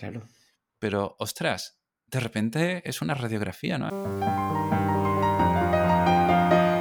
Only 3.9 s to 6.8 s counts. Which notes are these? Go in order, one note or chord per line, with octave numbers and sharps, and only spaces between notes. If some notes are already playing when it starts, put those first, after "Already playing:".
Already playing: G3
G2
G5
G2
C6
D#3
A#5
G2 G5
A#5
G3
C6
G3
A#5
F2 A#5
F5
F3
D#5
F3 A#5
F3 G5
F3 F5
F3 D#5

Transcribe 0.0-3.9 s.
Claro. Pero, ostras, de repente es una radiografía, ¿no?